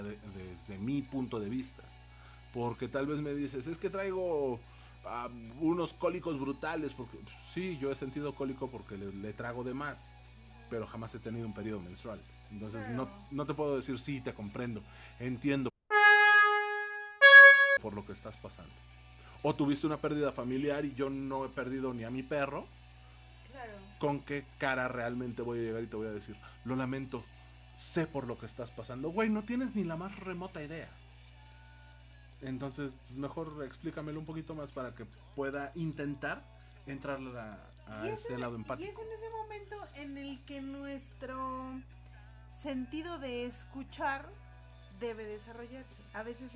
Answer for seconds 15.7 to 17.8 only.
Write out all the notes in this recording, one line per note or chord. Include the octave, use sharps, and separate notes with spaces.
G#4
C#5